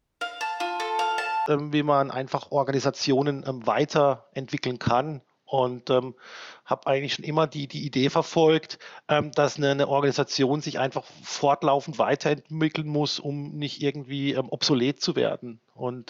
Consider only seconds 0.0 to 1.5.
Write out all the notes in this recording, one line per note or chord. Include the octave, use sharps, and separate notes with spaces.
F5
A5
F4
A4
F5
A5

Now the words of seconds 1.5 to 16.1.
ähm, wie man einfach Organisationen ähm, weiterentwickeln kann und ähm, habe eigentlich schon immer die, die Idee verfolgt, ähm, dass eine, eine, Organisation sich einfach fortlaufend weiterentwickeln muss, um nicht irgendwie ähm, obsolet zu werden und